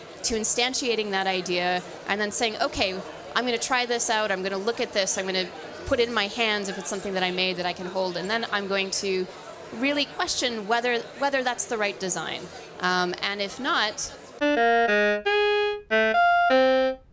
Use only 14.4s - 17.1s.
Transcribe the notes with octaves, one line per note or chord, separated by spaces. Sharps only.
D4
A#3
G#3
G#4
A3
F5
C4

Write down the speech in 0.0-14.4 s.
to instantiating that idea and then saying, okay, I'm going to try this out, I'm going to look at this, I'm going to put it in my hands if it's something that I made that I can hold, and then I'm going to really question whether whether that's the right design. Um, and if not,